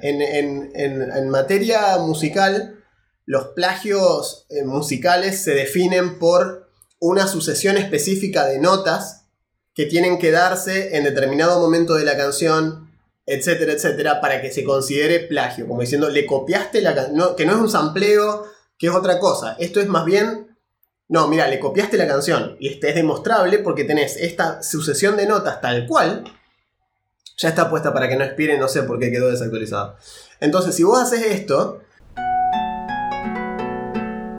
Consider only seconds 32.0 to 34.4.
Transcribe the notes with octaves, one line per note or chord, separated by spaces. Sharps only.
B2 F#5
F#3 A3 A5
B2 G#5
C#5
F#3 A3
B4
B2 A4
F#3 A3 A4